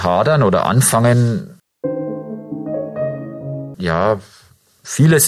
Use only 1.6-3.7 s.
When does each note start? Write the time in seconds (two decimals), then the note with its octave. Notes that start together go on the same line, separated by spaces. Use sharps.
1.84 D#3 C5
2.07 A3
2.30 A3
2.51 D#3
2.66 D#5
2.73 A3 C#5
2.96 C#3 D#5
3.19 E3
3.41 C#3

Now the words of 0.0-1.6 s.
hadern oder anfangen,